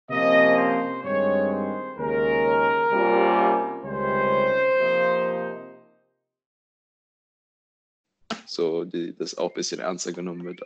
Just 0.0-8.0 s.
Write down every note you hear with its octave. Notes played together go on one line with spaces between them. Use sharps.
C3 F3 A#3 C#4 D#5
C5
G2 D#3 G#3 C4 C#5
C5
D#2 C#3 G#3 C#4 A#4
C3 G3 A#3 C#4 F4
C#2 C3 D#3 G3 C#4 C5
C3 F3 A#3 D#4